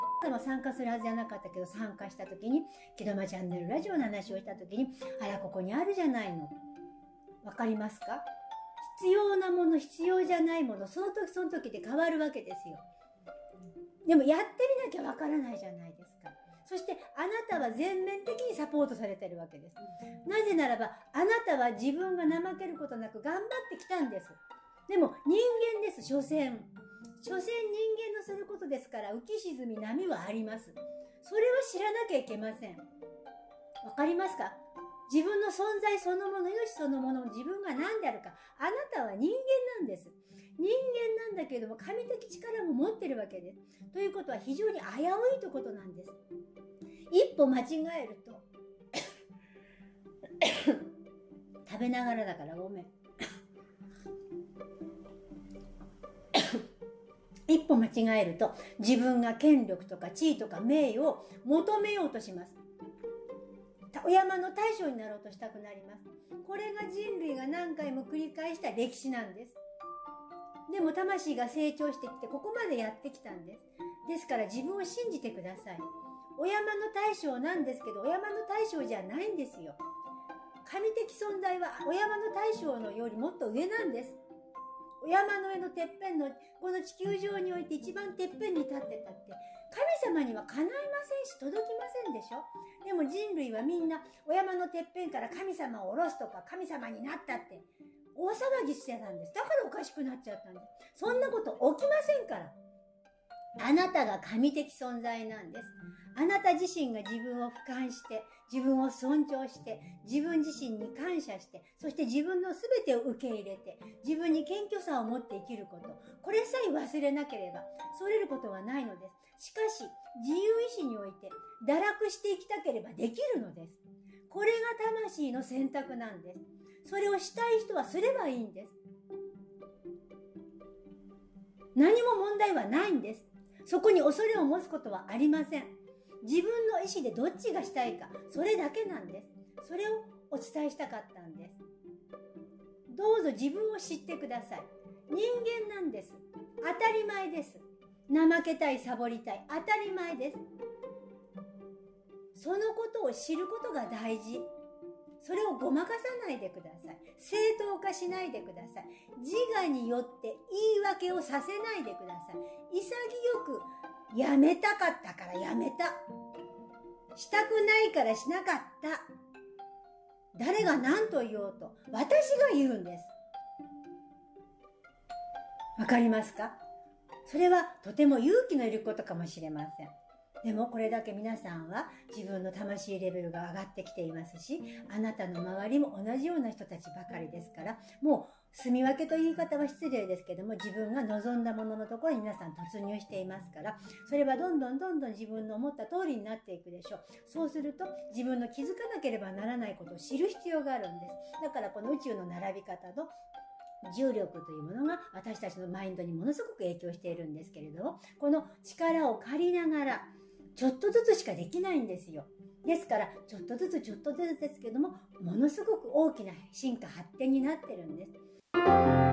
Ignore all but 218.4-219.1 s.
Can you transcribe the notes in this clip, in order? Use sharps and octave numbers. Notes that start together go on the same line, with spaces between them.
F4
F2 G4
C3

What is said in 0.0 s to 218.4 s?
当は参加するはずじゃなかったけど、参加した時に、木戸間チャンネルラジオの話をした時に、あら、ここにあるじゃないの。わかりますか？必要なもの、必要じゃないもの、その時その時で変わるわけですよ。でもやってみなきゃわからないじゃないですか。そしてあなたは全面的にサポートされてるわけです。なぜならば、あなたは自分が怠けることなく頑張ってきたんです。でも人間です、所詮。所詮人間のすることですから、浮き沈み波はあります。それは知らなきゃいけません。わかりますか？自分の存在そのもの、命そのもの、自分が何であるか。あなたは人間なんです。人間なんだけれども、神的力も持ってるわけです。ということは非常に危ういということなんです。一歩間違えると食べながらだからごめん一歩間違えると自分が権力とか地位とか名誉を求めようとします。お山の大将になろうとしたくなります。これが人類が何回も繰り返した歴史なんです。でも魂が成長してきてここまでやってきたんです。ですから自分を信じてください。お山の大将なんですけど、お山の大将じゃないんですよ。神的存在はお山の大将のよりもっと上なんです。お山の上のてっぺんの、この地球上において一番てっぺんに立ってたって、神様には叶いませんし、届きませんでしょでも人類はみんな、お山のてっぺんから神様を下ろすとか、神様になったって、大騒ぎしてたんです。だからおかしくなっちゃったんです。そんなこと起きませんから。あなたが神的存在なんです。あなた自身が自分を俯瞰して、自分を尊重して、自分自身に感謝して、そして自分の全てを受け入れて、自分に謙虚さを持って生きること。これさえ忘れなければ、それることはないのです。しかし、自由意志において、堕落していきたければできるのです。これが魂の選択なんです。それをしたい人はすればいいんです。何も問題はないんです。そこに恐れを持つことはありません。自分の意思でどっちがしたいか、それだけなんです。それをお伝えしたかったんです。どうぞ自分を知ってください。人間なんです。当たり前です。怠けたい、サボりたい、当たり前です。そのことを知ることが大事。それをごまかさないでください。正当化しないでください。自我によって言い訳をさせないでください。潔く、やめたかったからやめた。したくないからしなかった。誰が何と言おうと、私が言うんです。わかりますか？それはとても勇気のいることかもしれません。でもこれだけ皆さんは自分の魂レベルが上がってきていますし、あなたの周りも同じような人たちばかりですから、もう住み分けという言い方は失礼ですけども、自分が望んだもののところに皆さん突入していますから、それはどんどんどんどん自分の思った通りになっていくでしょう。そうすると自分の気づかなければならないことを知る必要があるんです。だからこの宇宙の並び方と重力というものが私たちのマインドにものすごく影響しているんですけれども、この力を借りながら、ちょっとずつしかできないんですよ。ですから、ちょっとずつちょっとずつですけども、ものすごく大きな進化発展になってるんです。